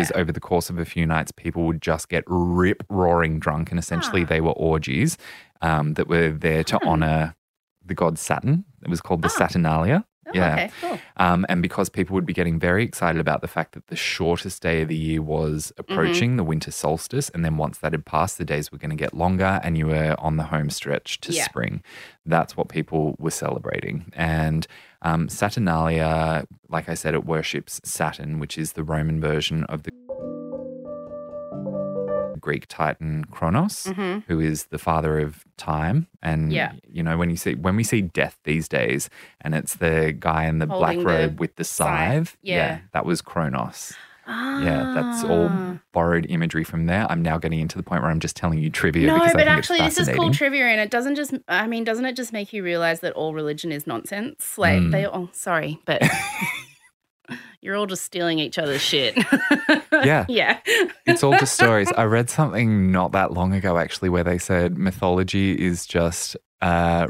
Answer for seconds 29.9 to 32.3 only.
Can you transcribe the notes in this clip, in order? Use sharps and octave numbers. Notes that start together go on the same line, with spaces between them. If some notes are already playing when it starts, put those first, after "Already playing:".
Already playing: B3
C5
E3 B3 D4 D5
C5
D5
D5
D5
D3 G3 D4 E5
C5
D5
B4
D5
C5